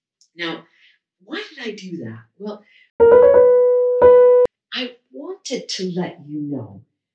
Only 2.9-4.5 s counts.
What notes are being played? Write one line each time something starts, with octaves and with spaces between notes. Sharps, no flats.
A#4
B4
C#5
B4
B4